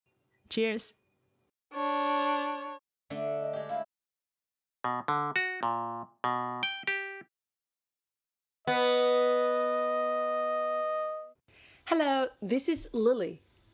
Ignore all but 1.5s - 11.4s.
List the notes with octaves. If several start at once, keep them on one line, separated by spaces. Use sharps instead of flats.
D4 C#5
D3 A3 D4
D#5
G#3 G4
E4 F5
B2
D3
F#4
A#2
B2
G5
G4
B3 D#5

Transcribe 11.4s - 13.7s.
Hello, this is Lily.